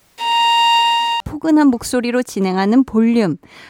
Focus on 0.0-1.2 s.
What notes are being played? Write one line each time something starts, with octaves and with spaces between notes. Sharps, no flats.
A#5